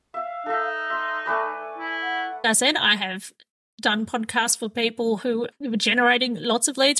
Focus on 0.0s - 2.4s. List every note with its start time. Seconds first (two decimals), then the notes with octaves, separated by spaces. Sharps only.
0.14 E5 F5
0.46 D#4 A4 E5
0.90 E5 C6
1.26 A3 B4 D5 G#5
1.78 E4
2.01 F#5